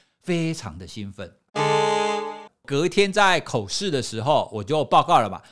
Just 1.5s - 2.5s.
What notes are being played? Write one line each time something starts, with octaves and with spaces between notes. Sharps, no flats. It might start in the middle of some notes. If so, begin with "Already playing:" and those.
D3 G#3 A4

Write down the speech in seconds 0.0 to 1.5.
非常的兴奋。